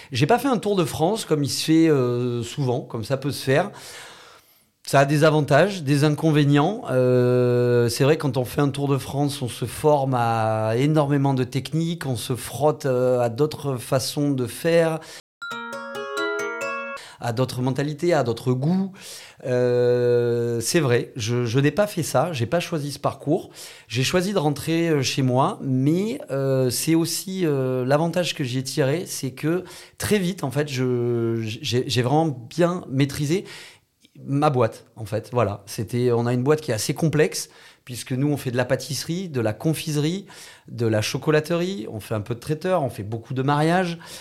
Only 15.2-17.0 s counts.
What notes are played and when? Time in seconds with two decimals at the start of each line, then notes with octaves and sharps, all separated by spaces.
15.42 F6
15.51 A#3 E6
15.73 C#5
15.95 G#4
16.17 E4 F6
16.39 A#3 C#7
16.61 C#5 E7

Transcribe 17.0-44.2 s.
à d'autres mentalités, à d'autres goûts. Euh, c'est vrai, je, je n'ai pas fait ça, j'ai pas choisi ce parcours. J'ai choisi de rentrer euh, chez moi, mais euh, c'est aussi euh, l'avantage que j'y ai tiré, c'est que très vite, en fait, j'ai vraiment bien maîtrisé ma boîte, en fait. Voilà, c'était, on a une boîte qui est assez complexe puisque nous, on fait de la pâtisserie, de la confiserie, de la chocolaterie, on fait un peu de traiteur, on fait beaucoup de mariages,